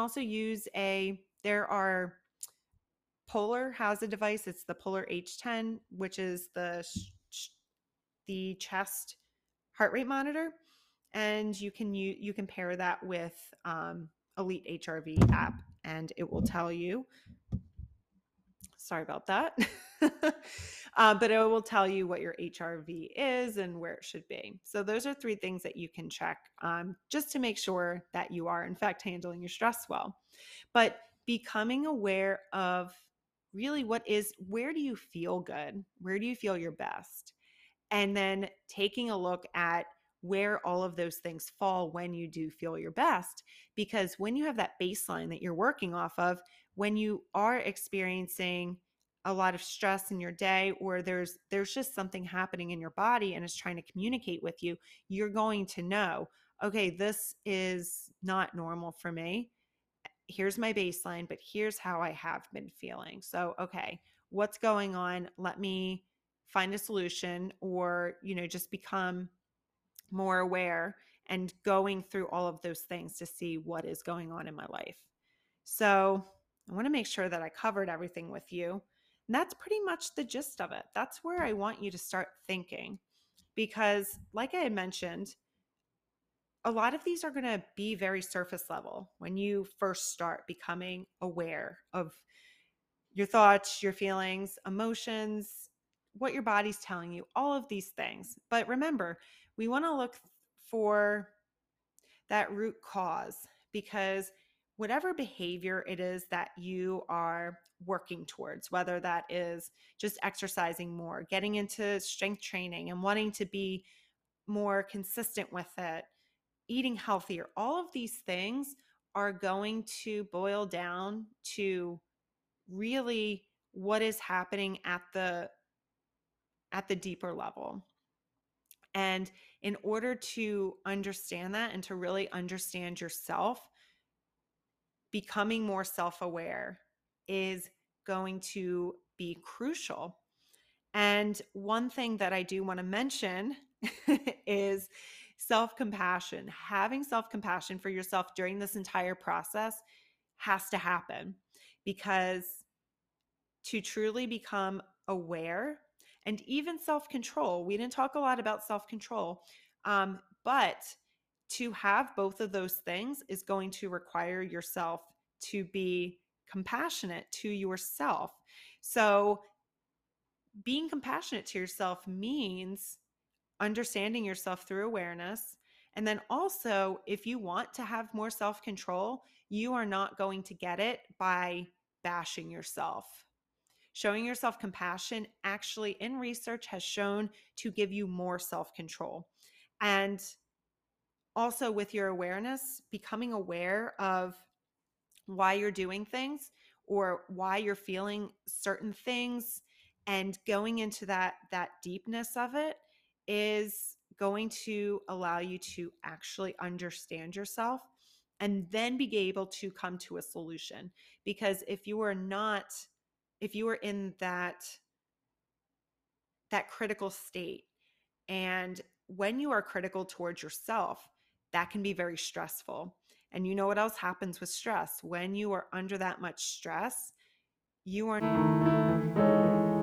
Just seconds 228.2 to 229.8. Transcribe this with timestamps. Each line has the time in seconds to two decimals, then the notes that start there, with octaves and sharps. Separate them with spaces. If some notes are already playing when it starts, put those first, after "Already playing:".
Already playing: D#3 A3 E4
228.35 D#3
228.61 A3 E4
228.88 E3
229.16 G#3 D#4 A4 C#5
229.43 E3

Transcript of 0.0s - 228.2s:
also use a, there are, Polar has a device. It's the Polar H10, which is the the chest heart rate monitor, and you can you you can pair that with um, Elite HRV app, and it will tell you Sorry about that. uh, but it will tell you what your HRV is and where it should be. So, those are three things that you can check um, just to make sure that you are, in fact, handling your stress well. But becoming aware of really what is, where do you feel good? Where do you feel your best? And then taking a look at where all of those things fall when you do feel your best. Because when you have that baseline that you're working off of, when you are experiencing a lot of stress in your day or there's there's just something happening in your body and it's trying to communicate with you you're going to know okay this is not normal for me here's my baseline but here's how i have been feeling so okay what's going on let me find a solution or you know just become more aware and going through all of those things to see what is going on in my life so I want to make sure that I covered everything with you. And that's pretty much the gist of it. That's where I want you to start thinking. Because, like I had mentioned, a lot of these are going to be very surface level when you first start becoming aware of your thoughts, your feelings, emotions, what your body's telling you, all of these things. But remember, we want to look for that root cause because whatever behavior it is that you are working towards, whether that is just exercising more, getting into strength training and wanting to be more consistent with it, eating healthier, all of these things are going to boil down to really what is happening at the at the deeper level. And in order to understand that and to really understand yourself, becoming more self aware is going to be crucial. And one thing that I do want to mention is self compassion. Having self compassion for yourself during this entire process has to happen because to truly become aware and even self control, we didn't talk a lot about self control, um, but to have both of those things is going to require yourself to be compassionate to yourself. So, being compassionate to yourself means understanding yourself through awareness. And then also, if you want to have more self control, you are not going to get it by bashing yourself. Showing yourself compassion actually, in research, has shown to give you more self control. And also with your awareness, becoming aware of why you're doing things or why you're feeling certain things and going into that that deepness of it is going to allow you to actually understand yourself and then be able to come to a solution because if you are not if you are in that that critical state and when you are critical towards yourself that can be very stressful. And you know what else happens with stress? When you are under that much stress, you are